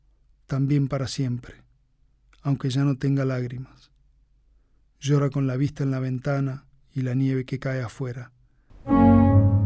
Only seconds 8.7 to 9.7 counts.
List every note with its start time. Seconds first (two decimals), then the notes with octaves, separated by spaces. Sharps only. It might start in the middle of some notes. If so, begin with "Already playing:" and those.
8.88 F#1 A#3 C#4
9.28 G#2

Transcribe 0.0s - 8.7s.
también para siempre, aunque ya no tenga lágrimas. Llora con la vista en la ventana y la nieve que cae afuera.